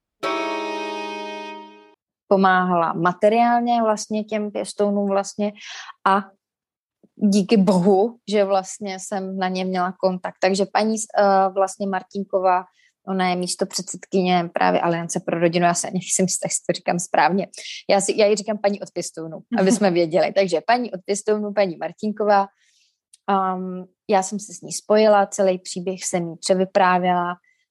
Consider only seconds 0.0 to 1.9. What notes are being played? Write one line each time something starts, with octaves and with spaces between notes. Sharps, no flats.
G#3 D#4 E4 G4 C#5